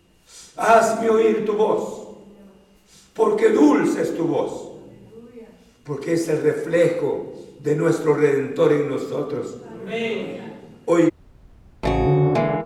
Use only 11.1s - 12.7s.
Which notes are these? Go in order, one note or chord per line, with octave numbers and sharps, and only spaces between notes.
A1 F2 C#3 F#4
D3
E3 G#3 A#3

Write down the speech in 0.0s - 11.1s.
Hazme oír tu voz, porque dulce es tu voz, porque es el reflejo de nuestro Redentor en nosotros. Hoy